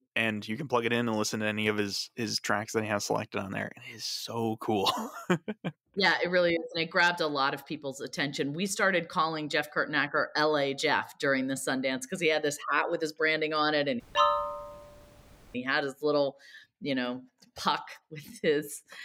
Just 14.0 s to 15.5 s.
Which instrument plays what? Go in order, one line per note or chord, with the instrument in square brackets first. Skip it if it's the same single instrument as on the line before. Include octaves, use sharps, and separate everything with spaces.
[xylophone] D5 A#5 C6 D#6 E6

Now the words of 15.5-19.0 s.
he had his little, you know, puck with his.